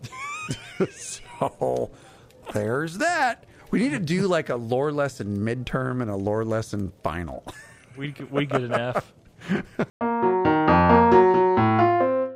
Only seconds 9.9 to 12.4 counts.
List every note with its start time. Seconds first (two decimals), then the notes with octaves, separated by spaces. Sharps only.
10.01 A#3
10.22 F#3
10.45 D#3
10.68 F2
10.89 A#3
11.12 F#3
11.34 F#3
11.57 A2
11.79 F4
12.00 C4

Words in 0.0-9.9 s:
so there's that. We need to do like a lore lesson midterm and a lore lesson final. We we get an F.